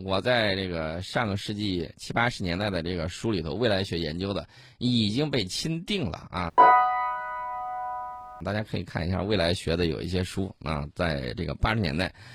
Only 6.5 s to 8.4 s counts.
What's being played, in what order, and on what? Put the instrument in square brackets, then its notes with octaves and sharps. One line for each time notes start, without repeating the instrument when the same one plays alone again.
[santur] D#5 F#5 B5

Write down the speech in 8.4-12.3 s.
大家可以看一下未来学的有一些书啊，在这个八十年代，